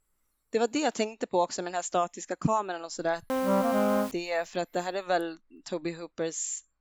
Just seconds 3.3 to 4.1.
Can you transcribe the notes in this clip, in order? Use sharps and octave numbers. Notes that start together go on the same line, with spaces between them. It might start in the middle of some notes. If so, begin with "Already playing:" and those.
Already playing: C4
G3
A#3
G#3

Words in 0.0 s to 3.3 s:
Det var det jag tänkte på också med den här statiska kameran och sådär, att